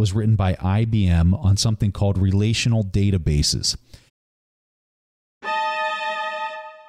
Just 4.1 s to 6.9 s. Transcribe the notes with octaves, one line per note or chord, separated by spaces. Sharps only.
D#5 A5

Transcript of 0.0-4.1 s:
was written by IBM on something called relational databases.